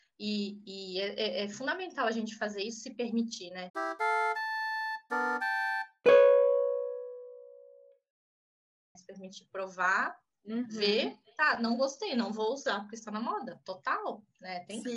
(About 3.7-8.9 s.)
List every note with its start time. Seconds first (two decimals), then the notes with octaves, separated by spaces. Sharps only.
3.76 E4 G4
4.00 A4 F5
4.35 A5
5.11 B3 D4 A#4 D5
5.41 G5 A5
6.06 B4 C#5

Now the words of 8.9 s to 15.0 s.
Se permitir provar, uhum. ver, tá, não gostei, não vou usar porque está na moda, total, né? Tem que Sim.